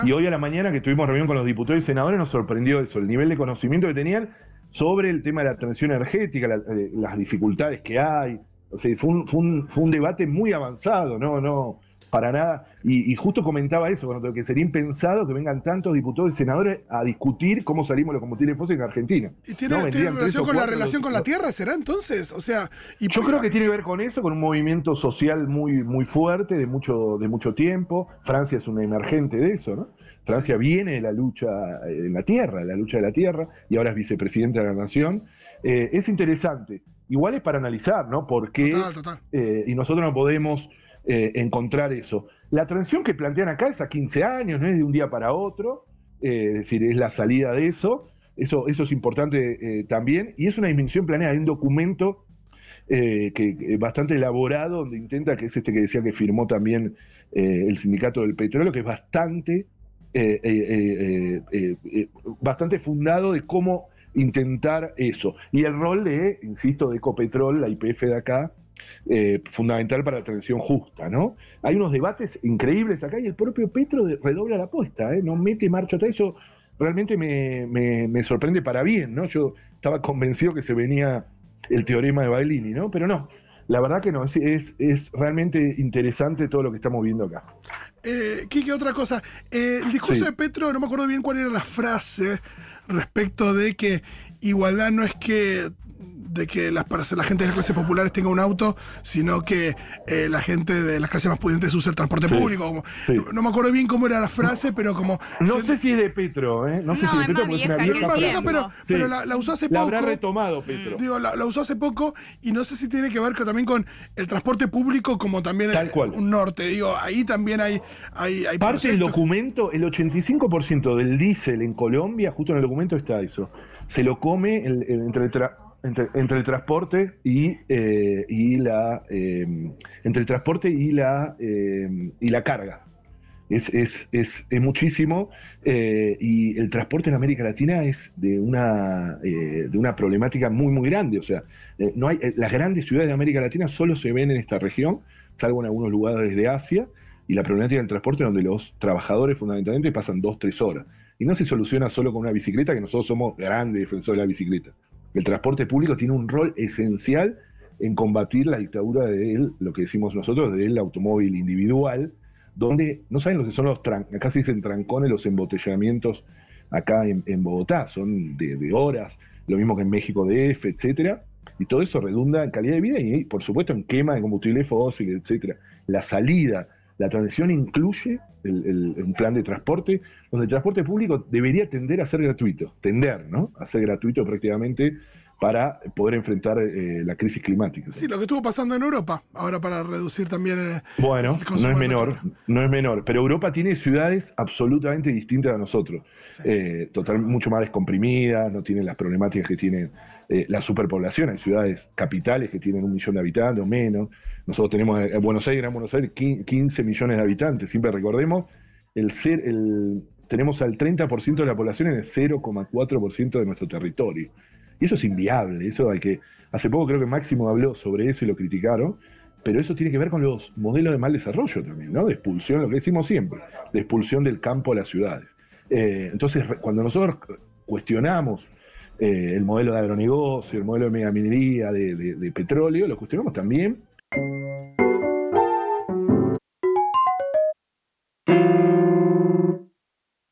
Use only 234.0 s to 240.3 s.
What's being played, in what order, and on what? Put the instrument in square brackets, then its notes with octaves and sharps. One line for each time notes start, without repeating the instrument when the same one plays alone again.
[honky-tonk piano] C#3 C#5 C7
G3 B3 F#4 A4 C7
D4 F#4
F4 G#4 A#4 G5 A5
F#3
F2 A2 C#3 F#3 G3 C4
[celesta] F#4
G#5
C6
F#5
C#5
D#5
[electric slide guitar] E3 F#3 F4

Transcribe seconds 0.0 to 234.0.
Y hoy a la mañana que tuvimos reunión con los diputados y senadores nos sorprendió eso, el nivel de conocimiento que tenían sobre el tema de la transición energética, la- eh, las dificultades que hay. O sea, fue un, fue un- fue un debate muy avanzado, no, no, para nada. Y, y justo comentaba eso, bueno, que sería impensado que vengan tantos diputados y senadores a discutir cómo salimos los combustibles fósiles en Argentina. ¿Y tiene, No, tiene relación con la relación los- con la Tierra, será entonces? O sea, y yo creo que tiene que ver con eso, con un movimiento social muy, muy fuerte de mucho, de mucho tiempo. Francia es una emergente de eso, ¿no? Francia viene de la lucha en la tierra, de la lucha de la tierra, y ahora es vicepresidente de la nación. Eh, es interesante. Igual es para analizar, ¿no? ¿Por qué? Total, total. eh, y nosotros no podemos eh, encontrar eso. La transición que plantean acá es a 15 años, no es de un día para otro, eh, es decir, es la salida de eso. Eso, eso es importante eh, también, y es una dimensión planeada, hay un documento que, bastante elaborado, donde intenta, que es este que decía que firmó también el sindicato del petróleo, que es bastante, bastante fundado de cómo intentar eso. Y el rol de, insisto, de Ecopetrol, la IPF de acá, eh, fundamental para la transición justa, ¿no? Hay unos debates increíbles acá y el propio Petro redobla la apuesta, ¿eh? No mete marcha atrás, eso realmente me, me- me sorprende para bien, ¿no? Yo estaba convencido que se venía el teorema de Baglini, ¿no? Pero no, la verdad que no, es, es, es realmente interesante todo lo que estamos viendo acá. Eh, Quique, otra cosa. Eh, el discurso Sí. de Petro, no me acuerdo bien cuál era la frase respecto de que igualdad no es que de que las, la gente de las clases populares tenga un auto, sino que eh, la gente de las clases más pudientes use el transporte Sí, público. como- sí. no, no me acuerdo bien cómo era la frase, pero como... No se- sé si es de Petro, ¿eh? No sé si es de Petro más porque es una vieja que frase. pero, la, la usó hace La poco. habrá retomado Petro. Digo, la, la usó hace poco y no sé si tiene que ver con- también con el transporte público como también Tal el- cual. un norte. Digo, ahí también hay, hay, hay Parte del documento, el 85% del diésel en Colombia, justo en el documento está eso, se lo come el- el- entre, el tra- entre, el transporte y, eh, y la eh, entre el transporte y la eh, y la carga. Es, es, es, muchísimo eh, y el transporte en América Latina es de una, eh, de una problemática muy, muy grande. O sea, eh, no hay, las grandes ciudades de América Latina solo se ven en esta región, salvo en algunos lugares de Asia, y la problemática del transporte donde los trabajadores fundamentalmente pasan dos, tres horas. Y no se soluciona solo con una bicicleta, que nosotros somos grandes defensores de la bicicleta. El transporte público tiene un rol esencial en combatir la dictadura de él, lo que decimos nosotros, del automóvil individual, donde no saben lo que son los tran- acá se dicen trancones, los embotellamientos acá en, Bogotá, son de, de horas, lo mismo que en México DF, etcétera, y todo eso redunda en calidad de vida y, por supuesto, en quema de combustible fósil, etcétera. La salida, la transición incluye el- el- un plan de transporte, donde el transporte público debería tender a ser gratuito, tender, ¿no? A ser gratuito prácticamente para poder enfrentar eh, la crisis climática. Sí, lo que estuvo pasando en Europa, ahora para reducir también. eh, Bueno, el no es menor, petróleo. no es menor. Pero Europa tiene ciudades absolutamente distintas a nosotros. Sí. Eh, total, mucho más descomprimidas, no tienen las problemáticas que tienen eh, la superpoblación. Hay ciudades capitales que tienen un millón de habitantes o menos. Nosotros tenemos en Buenos Aires, Gran Buenos Aires, quin- 15 millones de habitantes. Siempre recordemos, el ser, el, tenemos al 30% de la población en el 0,4% de nuestro territorio. Y eso es inviable. Eso hay que. Hace poco creo que Máximo habló sobre eso y lo criticaron. Pero eso tiene que ver con los modelos de mal desarrollo también, ¿no? De expulsión, lo que decimos siempre, de expulsión del campo a las ciudades. Eh, entonces, cuando nosotros cuestionamos eh, el modelo de agronegocio, el modelo de megaminería, de, de- de petróleo, lo cuestionamos también